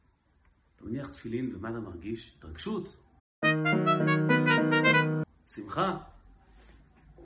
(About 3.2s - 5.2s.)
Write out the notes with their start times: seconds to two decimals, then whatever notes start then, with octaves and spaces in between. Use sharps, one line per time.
3.43 D#3 D#5
3.65 F5
3.72 F#3
3.86 E5
4.00 D#3
4.07 C#5
4.29 B3 B4
4.47 B4
4.50 A#4
4.58 D#3
4.72 A#4
4.84 D#3 C5
4.94 B4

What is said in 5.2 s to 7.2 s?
שמחה.